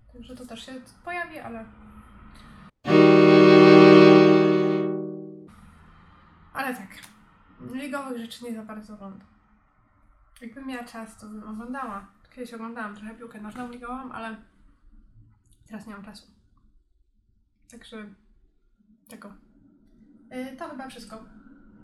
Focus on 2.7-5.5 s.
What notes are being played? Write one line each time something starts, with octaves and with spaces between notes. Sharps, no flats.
D#3 G3 F#4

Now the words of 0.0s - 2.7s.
Także to też się pojawi, ale.